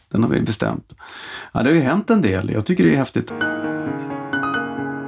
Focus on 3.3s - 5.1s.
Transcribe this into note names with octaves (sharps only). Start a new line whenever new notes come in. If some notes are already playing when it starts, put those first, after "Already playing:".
Already playing: G#2 D#3 A#3
D#4 F#6
D#3
C#3
C#4
C#3 F#6
D#6
A#3 F#6
C#3